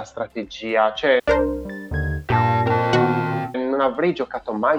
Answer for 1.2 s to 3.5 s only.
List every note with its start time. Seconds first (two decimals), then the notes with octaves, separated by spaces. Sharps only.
1.27 C2 D4 A#4 C5
1.65 G3 A6
1.91 D#2 D3 G#6
2.30 G2 A#2 G4 A5 A#6
2.67 C4 A#4 A5
2.93 B2 D#3 F#4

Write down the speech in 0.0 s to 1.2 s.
strategia, cioè